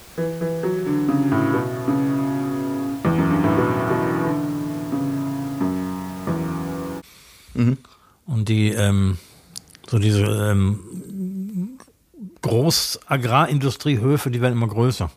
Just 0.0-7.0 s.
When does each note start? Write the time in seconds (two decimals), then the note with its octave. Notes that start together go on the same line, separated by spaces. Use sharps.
0.18 E3
0.41 E3
0.63 F#3
0.86 D3
1.09 C#3
1.32 A2
1.53 B2
1.88 C#3
3.05 E2
3.18 F#2
3.30 G2
3.44 A2
3.57 B2
3.90 B2
4.25 D3
4.92 C#3
5.60 F#2
6.27 E2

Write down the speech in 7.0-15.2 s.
Mhm. Und die, ähm, so diese ähm, Großagrarindustriehöfe, die werden immer größer.